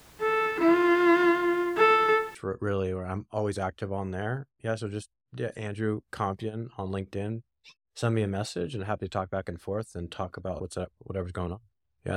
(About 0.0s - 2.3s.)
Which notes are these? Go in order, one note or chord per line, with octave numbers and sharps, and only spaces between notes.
A4
F4
A4